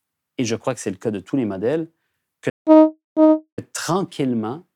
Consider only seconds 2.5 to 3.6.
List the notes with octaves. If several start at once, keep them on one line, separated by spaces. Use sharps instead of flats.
D#4
D#4